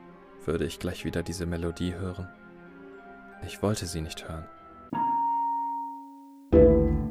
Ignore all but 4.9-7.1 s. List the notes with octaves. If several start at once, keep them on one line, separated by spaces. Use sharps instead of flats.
C#4 A#5
A1 D#2 A2 D3 E4 B4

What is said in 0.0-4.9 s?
Würde ich gleich wieder diese Melodie hören? Ich wollte sie nicht hören.